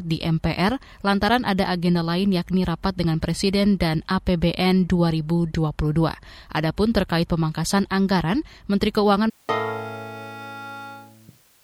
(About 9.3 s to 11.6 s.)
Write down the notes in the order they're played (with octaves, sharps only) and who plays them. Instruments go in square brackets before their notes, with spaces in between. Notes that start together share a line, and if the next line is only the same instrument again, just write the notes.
[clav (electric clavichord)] A2 [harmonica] C#4 [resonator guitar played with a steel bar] A4 A#4 F5 [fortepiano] D#5